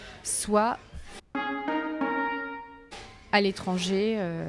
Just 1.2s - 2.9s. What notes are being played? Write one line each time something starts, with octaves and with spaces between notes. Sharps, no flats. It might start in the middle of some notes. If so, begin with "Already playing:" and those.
C#4 G#4
D#4 A#4
C#4 A#4